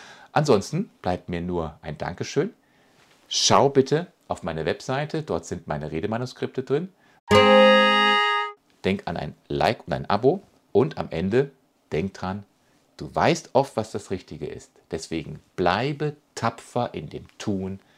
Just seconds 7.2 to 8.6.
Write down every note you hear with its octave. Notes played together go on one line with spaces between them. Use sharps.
G#3 C4 G#4 G#5 A#5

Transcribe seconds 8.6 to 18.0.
Denk an ein Like und ein Abo und am Ende denk dran, du weißt oft, was das Richtige ist. Deswegen bleibe tapfer in dem Tun